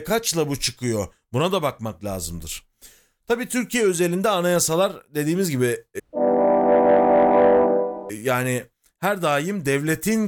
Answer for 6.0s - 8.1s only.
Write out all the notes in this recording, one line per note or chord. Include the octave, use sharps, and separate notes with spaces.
E3 G3 B3 D4 D#4 B4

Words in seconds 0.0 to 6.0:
kaçla bu çıkıyor buna da bakmak lazımdır. Tabii Türkiye özelinde anayasalar dediğimiz gibi e,